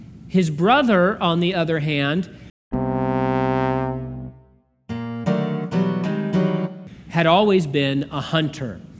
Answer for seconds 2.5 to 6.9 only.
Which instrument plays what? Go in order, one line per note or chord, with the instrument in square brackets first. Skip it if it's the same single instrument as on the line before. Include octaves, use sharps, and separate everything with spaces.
[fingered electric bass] C2 G3 B3 [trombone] C3
[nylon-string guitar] A#2 A#3
D3 D#3 F#3 A3 A#4 D5
B2 E3 F#3 G3 B3
D#3 G3 G#3 C4 D#4
D#3 E3 F#3 G3 D#4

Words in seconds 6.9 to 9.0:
had always been a hunter,